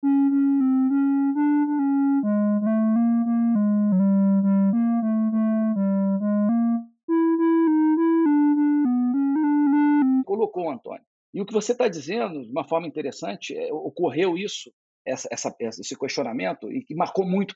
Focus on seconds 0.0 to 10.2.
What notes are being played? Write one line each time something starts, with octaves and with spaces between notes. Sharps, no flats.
C#4
C#4
C4
C#4
D4
D4
C#4
G#3
G#3
A3
A#3
A#3
G#3
F#3
G3
G3
A#3
A3
A3
G3
G#3
A#3
E4
E4
D#4
E4
D4
D4
B3
C#4
D#4
D4
C#4
D4
C4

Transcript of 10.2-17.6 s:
colocou, Antônio. E o que você está dizendo, de uma forma interessante, é, ocorreu isso, essa, essa, esse questionamento, e que marcou muito